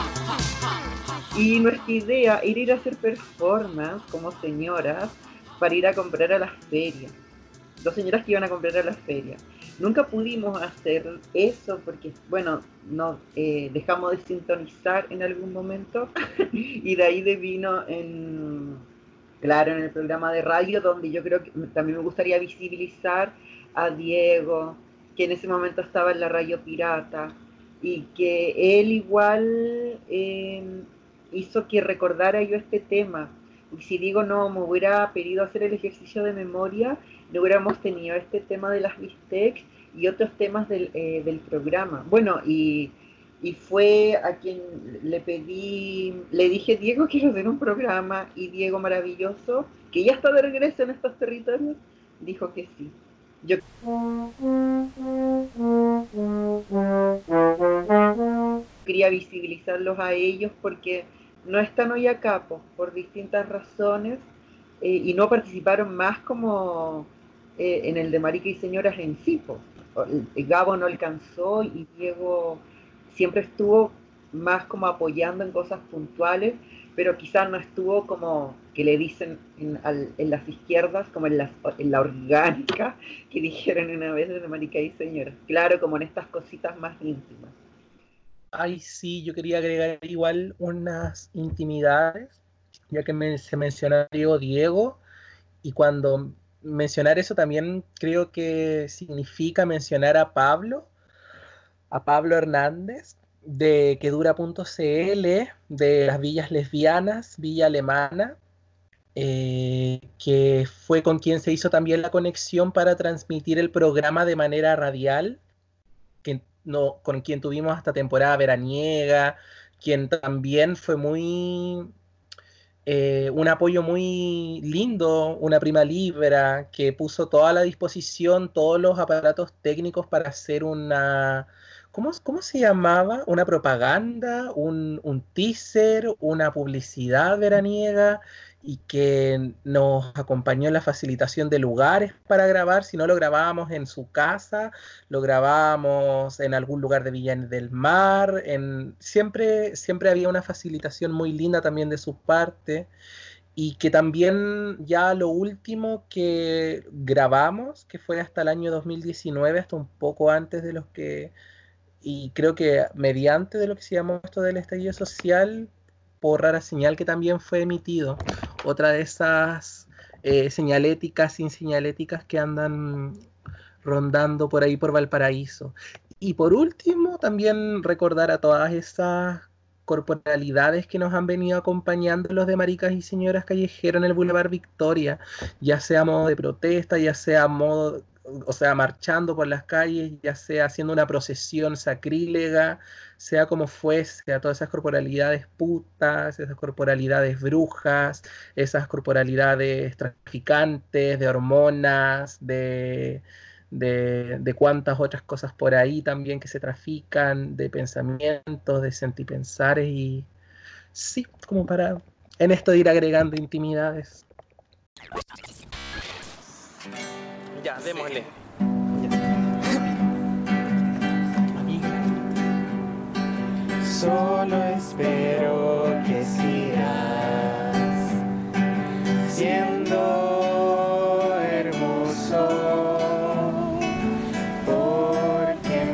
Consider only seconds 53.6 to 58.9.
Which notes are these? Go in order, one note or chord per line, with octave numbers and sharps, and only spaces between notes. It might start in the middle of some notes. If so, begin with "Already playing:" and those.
A#3
C4
C4
A#3
G#3
G3
E3
F3
G#3
A#3